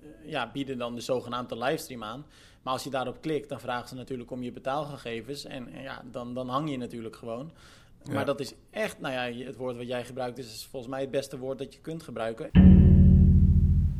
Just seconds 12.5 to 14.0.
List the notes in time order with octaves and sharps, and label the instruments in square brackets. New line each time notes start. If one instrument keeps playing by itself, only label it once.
[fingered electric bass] F1 D2 F#3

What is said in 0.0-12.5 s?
ja, bieden dan de zogenaamde livestream aan. Maar als je daarop klikt, dan vragen ze natuurlijk om je betaalgegevens. En, en ja, dan, dan hang je natuurlijk gewoon. Maar dat is echt, nou ja, het woord wat jij gebruikt is volgens mij het beste woord dat je kunt gebruiken.